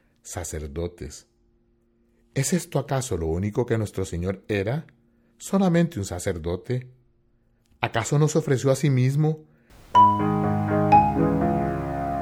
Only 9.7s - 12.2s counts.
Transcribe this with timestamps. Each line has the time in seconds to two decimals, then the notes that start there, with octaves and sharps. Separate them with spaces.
9.94 G#2 B5
10.19 D#3 G#3
10.43 G#2
10.68 D#3 G#3
10.92 C#2 G#5
11.16 C#3 E3 G#3
11.41 C#2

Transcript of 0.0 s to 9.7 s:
Sacerdotes. ¿Es esto acaso lo único que nuestro Señor era? ¿Solamente un sacerdote? ¿Acaso nos ofreció a sí mismo?